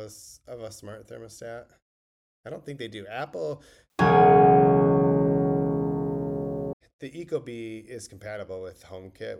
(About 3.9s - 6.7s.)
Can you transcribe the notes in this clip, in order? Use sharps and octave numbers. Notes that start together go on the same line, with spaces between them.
E1 C#2 F#3 F#5 G#5